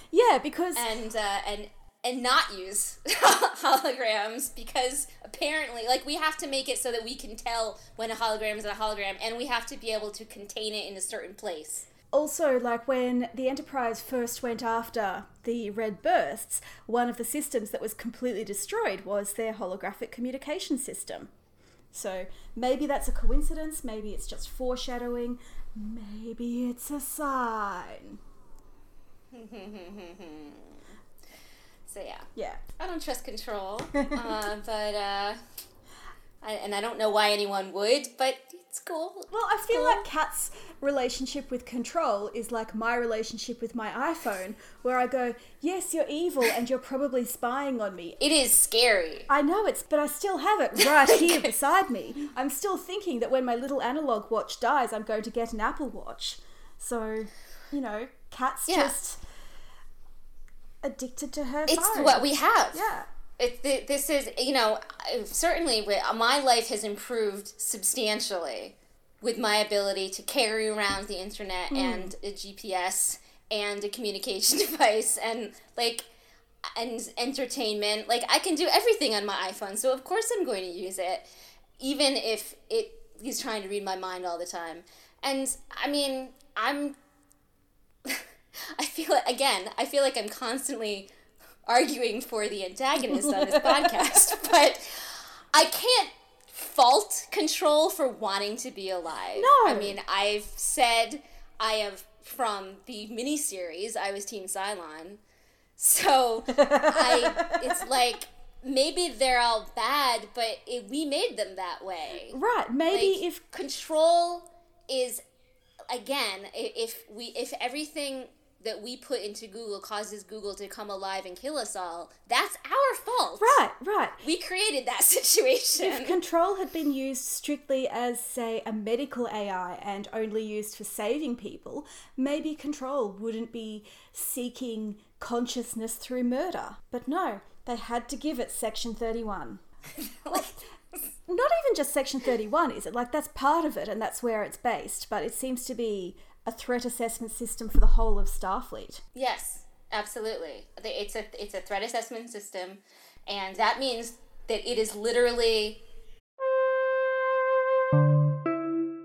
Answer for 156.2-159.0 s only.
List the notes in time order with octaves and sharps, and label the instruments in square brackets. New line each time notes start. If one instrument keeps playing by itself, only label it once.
[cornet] C5
[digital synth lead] D3
E4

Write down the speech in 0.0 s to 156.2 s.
yeah, because and uh, and and not use holograms because apparently like we have to make it so that we can tell when a hologram is a hologram and we have to be able to contain it in a certain place. also like when the Enterprise first went after the red bursts, one of the systems that was completely destroyed was their holographic communication system. So maybe that's a coincidence, maybe it's just foreshadowing, maybe it's a sign. So yeah. Yeah. I don't trust control, uh, but uh, I, and I don't know why anyone would, but It's cool. Well, I feel Cool. like Kat's relationship with control is like my relationship with my iPhone, where I go, "Yes, you're evil, and you're probably spying on me." It is scary. I know it's, but I still have it right here beside me. I'm still thinking that when my little analog watch dies, I'm going to get an Apple Watch. So, you know, Kat's Yeah. just addicted to her It's phone. what we have. Yeah. It, this is, you know, certainly my life has improved substantially with my ability to carry around the internet hmm. and a GPS and a communication device and like and entertainment. Like I can do everything on my iPhone, so of course I'm going to use it, even if it is trying to read my mind all the time. And I mean, I'm. I feel like, again, I feel like I'm constantly arguing for the antagonist on this podcast, but I can't fault control for wanting to be alive. No. I mean, I've said I have from the miniseries, I was Team Cylon. So I it's like maybe they're all bad, but it, we made them that way. Right. Maybe Like, if control is again if we if everything that we put into Google causes Google to come alive and kill us all, that's our fault. right, right. We created that situation. If control had been used strictly as, say, a medical AI and only used for saving people, maybe control wouldn't be seeking consciousness through murder. But no, they had to give it Section 31. Like, Not even just Section 31, is it? Like, that's part of it and that's where it's based, but it seems to be a threat assessment system for the whole of Starfleet. yes, absolutely. It's a it's a threat assessment system, and that means that it is literally